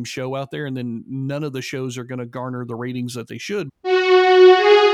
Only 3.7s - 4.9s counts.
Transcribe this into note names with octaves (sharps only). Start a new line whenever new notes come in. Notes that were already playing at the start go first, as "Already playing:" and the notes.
F#4
G#4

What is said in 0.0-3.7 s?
show out there. And then none of the shows are going to garner the ratings that they should